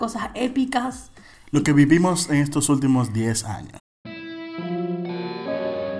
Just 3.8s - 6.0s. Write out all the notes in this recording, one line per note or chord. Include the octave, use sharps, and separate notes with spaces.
E4
F3 F#3 F4
G3 A#3 F#4 F#5 A5
G2 C#4 G4 C#5 D#5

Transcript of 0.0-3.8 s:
cosas épicas Lo que vivimos en estos últimos 10 años.